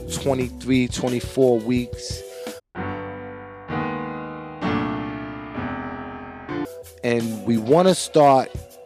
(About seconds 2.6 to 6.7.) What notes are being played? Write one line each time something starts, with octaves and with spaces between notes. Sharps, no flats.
G1 G2 D3 F#3 B3
D#2 D#3 G#3 B3
C2 A#2 F#3 A3 D4
E1 E2 C3
D3 F3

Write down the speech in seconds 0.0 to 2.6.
23, 24 weeks.